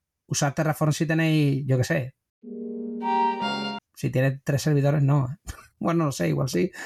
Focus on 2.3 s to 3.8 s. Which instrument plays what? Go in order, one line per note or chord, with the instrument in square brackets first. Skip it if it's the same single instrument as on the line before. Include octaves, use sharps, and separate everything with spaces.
[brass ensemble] G3 G#3 A#3
[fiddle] G4 [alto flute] A#5
[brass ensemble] F#1 [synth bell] G#3 [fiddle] F5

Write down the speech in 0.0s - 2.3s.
Usar Terraform si tenéis, yo qué sé,